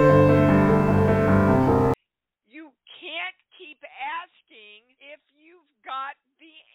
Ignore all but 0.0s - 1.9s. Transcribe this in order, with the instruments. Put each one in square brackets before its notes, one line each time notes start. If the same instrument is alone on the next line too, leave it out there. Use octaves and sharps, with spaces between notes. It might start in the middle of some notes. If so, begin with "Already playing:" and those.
Already playing: [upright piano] D3 C5
G1
A3
G2
D3
G1
A3
G2
C3
E1